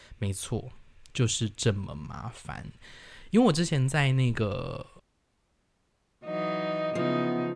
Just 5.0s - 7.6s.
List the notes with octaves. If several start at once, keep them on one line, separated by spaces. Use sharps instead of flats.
E3 F#3 D#4 D#5
C#3 E3 F3 B3 D#4